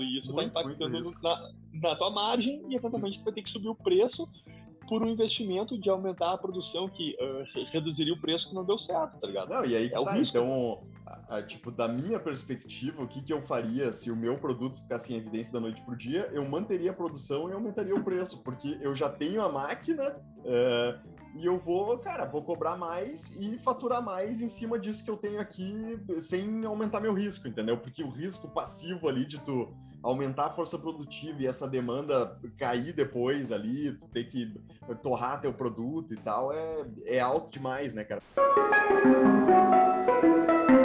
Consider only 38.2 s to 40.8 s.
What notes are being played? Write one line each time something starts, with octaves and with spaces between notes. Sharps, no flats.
C#5
G#4
G#5
G4
C4
G#3
F#4
E5
B4
E4
E5
C4